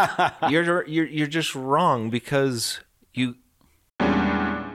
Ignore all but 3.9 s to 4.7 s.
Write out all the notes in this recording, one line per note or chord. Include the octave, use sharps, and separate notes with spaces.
E2 A#2 G3 G#3 C#4 D4